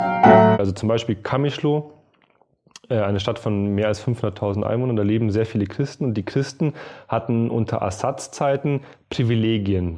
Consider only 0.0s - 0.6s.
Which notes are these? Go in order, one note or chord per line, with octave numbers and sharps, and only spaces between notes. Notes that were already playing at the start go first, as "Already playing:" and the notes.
Already playing: F#3 F5 G5
A2 F#3 A3 E5 F#5